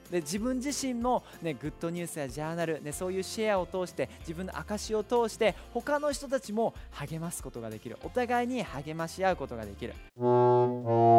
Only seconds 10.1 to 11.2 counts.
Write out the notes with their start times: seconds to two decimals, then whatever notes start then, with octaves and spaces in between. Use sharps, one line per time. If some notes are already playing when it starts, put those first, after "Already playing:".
10.19 B2
10.83 A#2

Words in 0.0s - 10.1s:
で自分自身も、ね、グッドニュースやジャーナル、ね、そういうシェアを通して自分の証を通して他の人たちも励ますことができる。お互いに励まし合うことができる。